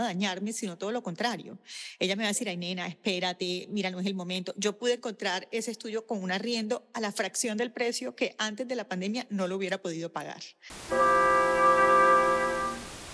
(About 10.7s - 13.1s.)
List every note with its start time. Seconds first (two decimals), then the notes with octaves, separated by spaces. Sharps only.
10.91 F3 A#3 E4 G4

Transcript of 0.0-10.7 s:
dañarme, sino todo lo contrario. Ella me va a decir, ay nena, espérate, mira, no es el momento. Yo pude encontrar ese estudio con un arriendo a la fracción del precio que antes de la pandemia no lo hubiera podido pagar,